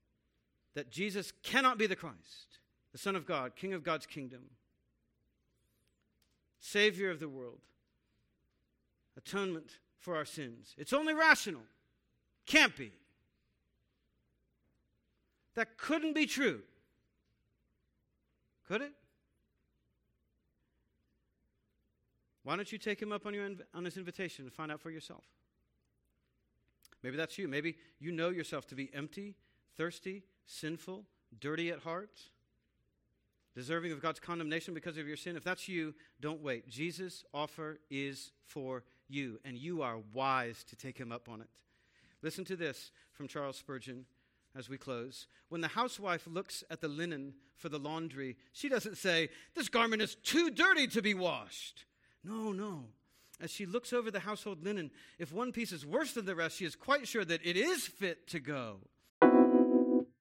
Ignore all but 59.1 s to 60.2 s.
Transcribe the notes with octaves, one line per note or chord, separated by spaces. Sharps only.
B3 C4 D#4 E4 F#4 B4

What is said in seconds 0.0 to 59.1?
that Jesus cannot be the Christ, the Son of God, King of God's kingdom Savior of the world, atonement for our sins. It's only rational. Can't be. That couldn't be true. Could it? Why don't you take him up on, your, on his invitation and find out for yourself? Maybe that's you. Maybe you know yourself to be empty, thirsty, sinful, dirty at heart deserving of God's condemnation because of your sin, if that's you, don't wait. Jesus' offer is for you, and you are wise to take him up on it. Listen to this from Charles Spurgeon as we close. When the housewife looks at the linen for the laundry, she doesn't say, This garment is too dirty to be washed. No, no. As she looks over the household linen, if one piece is worse than the rest, she is quite sure that it is fit to go